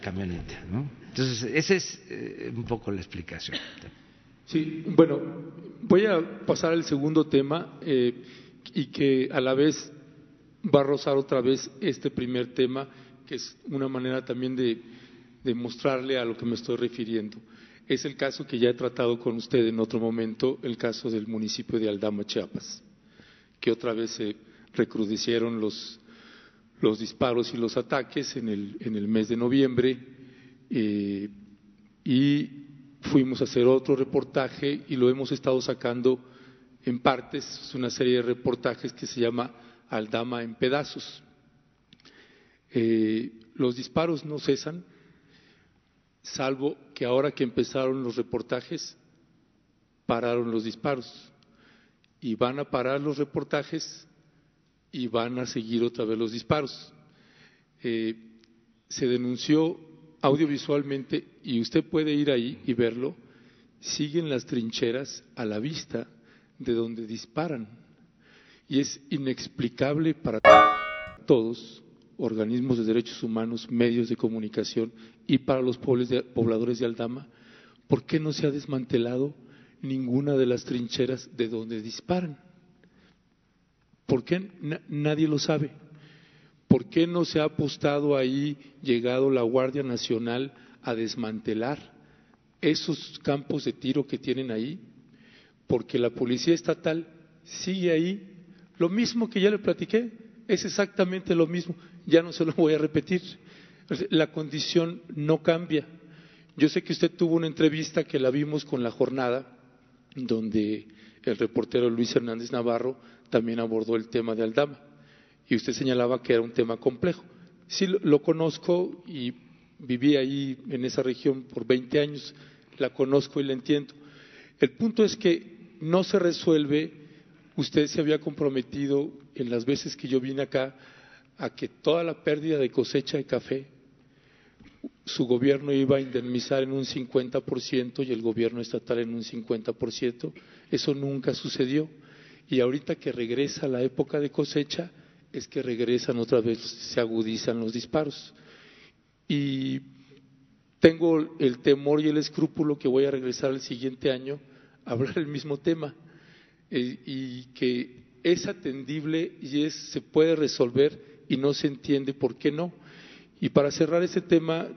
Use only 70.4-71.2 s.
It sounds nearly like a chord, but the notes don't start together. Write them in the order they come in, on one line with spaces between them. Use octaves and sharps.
C#5 D#5 D6 F#5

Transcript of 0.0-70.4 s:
camioneta, ¿no? Entonces, esa es eh, un poco la explicación. Sí, bueno, voy a pasar al segundo tema eh, y que a la vez va a rozar otra vez este primer tema, que es una manera también de, de mostrarle a lo que me estoy refiriendo. Es el caso que ya he tratado con usted en otro momento, el caso del municipio de Aldama, Chiapas, que otra vez se recrudecieron los, los disparos y los ataques en el, en el mes de noviembre eh, y fuimos a hacer otro reportaje y lo hemos estado sacando en partes, es una serie de reportajes que se llama Aldama en pedazos. Eh, los disparos no cesan, salvo que ahora que empezaron los reportajes, pararon los disparos. Y van a parar los reportajes y van a seguir otra vez los disparos. Eh, se denunció audiovisualmente, y usted puede ir ahí y verlo, siguen las trincheras a la vista de donde disparan. Y es inexplicable para